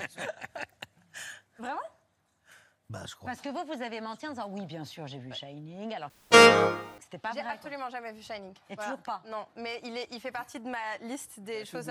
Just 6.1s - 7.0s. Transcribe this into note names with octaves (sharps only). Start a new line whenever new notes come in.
G#2 F3 A#3 A#4